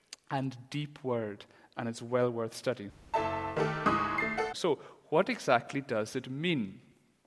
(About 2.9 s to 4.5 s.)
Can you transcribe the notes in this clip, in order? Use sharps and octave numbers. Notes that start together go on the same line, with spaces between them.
F#1 A4 E5 A5
D#3 A3 G4 A4
D#2 A2 G#3 C#6 D#6 F#6
A3 A6 C7
A4 F#5